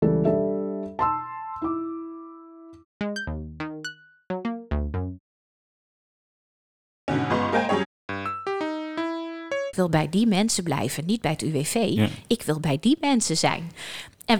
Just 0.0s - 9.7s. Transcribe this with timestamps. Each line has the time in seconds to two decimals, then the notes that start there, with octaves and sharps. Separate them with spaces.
0.02 C#2 E3 G3 A4
0.25 G3 D4 A4 E5
0.99 A5 C6 E6
1.62 E4 D6
3.01 G#3
3.16 G6
3.27 D#2
3.60 D#3
3.85 F#6
4.30 F#3
4.45 A#3
4.71 D2
4.94 F#2
7.08 G#2 B2 D3 C#4
7.30 G1 G#3 B3 C6 C#6
7.52 G#3 A#3 A#4 C5 G5 G#5
7.69 F#3 G3 C#4 G#4 C#5
8.09 G2
8.26 E6
8.47 G4
8.61 D#4
8.97 E4
9.51 C#5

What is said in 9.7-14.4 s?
wil bij die mensen blijven, niet bij het UWV. Ja. Ik wil bij die mensen zijn. En